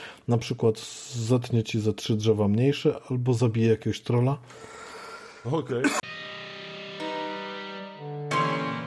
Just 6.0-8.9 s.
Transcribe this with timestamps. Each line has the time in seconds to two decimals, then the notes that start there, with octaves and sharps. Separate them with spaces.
6.04 G3 D#5
7.00 D#4 B4
7.97 D3
8.31 A#2 E3 G3 C#4 C6